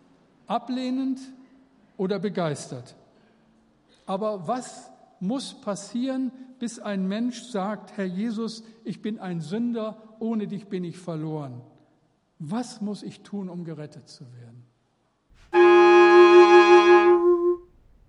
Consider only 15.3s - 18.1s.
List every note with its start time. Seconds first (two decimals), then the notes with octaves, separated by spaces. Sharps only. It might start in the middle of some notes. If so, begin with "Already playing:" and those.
15.54 G#3 F4 G#5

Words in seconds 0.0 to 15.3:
ablehnend oder begeistert. Aber was muss passieren, bis ein Mensch sagt, Herr Jesus, ich bin ein Sünder, ohne dich bin ich verloren. Was muss ich tun, um gerettet zu werden?